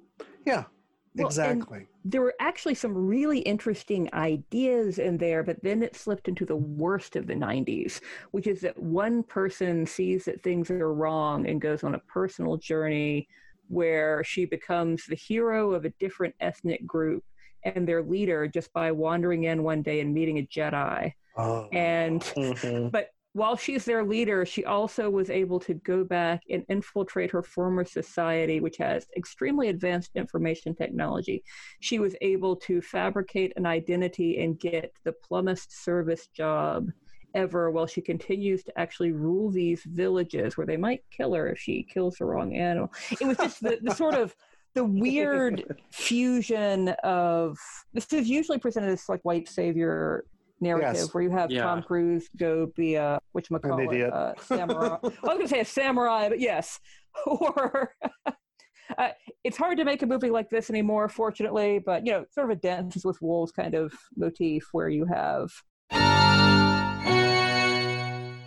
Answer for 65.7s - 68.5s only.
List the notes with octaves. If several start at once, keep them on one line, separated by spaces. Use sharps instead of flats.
G1 D4 A4 A5 A#5 F6
B2 F#4 C#7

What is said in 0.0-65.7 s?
Yeah. Well, exactly. there were actually some really interesting ideas in there, but then it slipped into the worst of the 90s, which is that one person sees that things are wrong and goes on a personal journey where she becomes the hero of a different ethnic group and their leader just by wandering in one day and meeting a Jedi. Oh. And mhm. but while she's their leader, she also was able to go back and infiltrate her former society, which has extremely advanced information technology. She was able to fabricate an identity and get the plumbest service job ever while she continues to actually rule these villages where they might kill her if she kills the wrong animal. It was just the, the sort of the weird fusion of this is usually presented as like white savior narrative Yes. where you have Yeah. Tom Cruise go be a which An idiot. uh, samurai. I was going to say a samurai, but yes. Or uh, it's hard to make a movie like this anymore, fortunately. But you know, sort of a dances with wolves kind of motif where you have